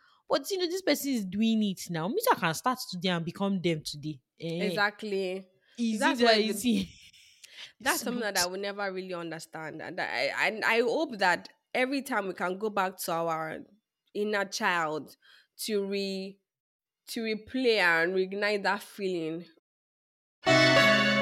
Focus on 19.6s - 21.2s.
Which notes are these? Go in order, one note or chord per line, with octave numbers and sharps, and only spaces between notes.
C3 D#4 F#4 E5 F#6 A6 C#7
G#3 C#5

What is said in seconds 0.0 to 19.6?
but you know, this person is doing it now. Me, I can start today and become them today. Eh, Exactly. Easy That's there, why you the- see. That's something that I will never really understand, and I and I hope that every time we can go back to our inner child to re to replay and reignite that feeling